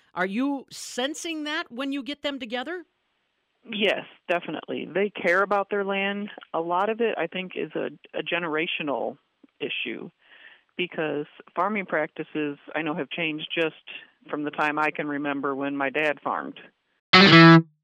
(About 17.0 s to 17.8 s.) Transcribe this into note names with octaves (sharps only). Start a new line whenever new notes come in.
F#3
G3
D#3
E3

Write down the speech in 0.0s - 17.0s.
Are you sensing that when you get them together? Yes, definitely. They care about their land. A lot of it, I think, is a, a generational issue because farming practices, I know, have changed just from the time I can remember when my dad farmed